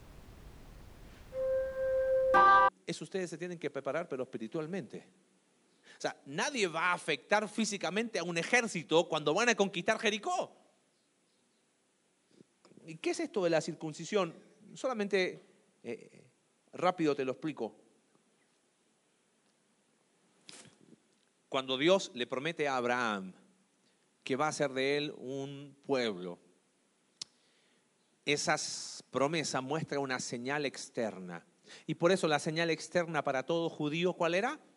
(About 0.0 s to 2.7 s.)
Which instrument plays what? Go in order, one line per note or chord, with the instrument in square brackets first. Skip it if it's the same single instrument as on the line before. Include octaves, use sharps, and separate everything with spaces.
[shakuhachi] C5
[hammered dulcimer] G4 B5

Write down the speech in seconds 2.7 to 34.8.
es ustedes se tienen que preparar, pero espiritualmente. O sea, nadie va a afectar físicamente a un ejército cuando van a conquistar Jericó. ¿Y qué es esto de la circuncisión? Solamente eh, rápido te lo explico. Cuando Dios le promete a Abraham que va a ser de él un pueblo, esas promesas muestran una señal externa. Y por eso la señal externa para todo judío, ¿cuál era?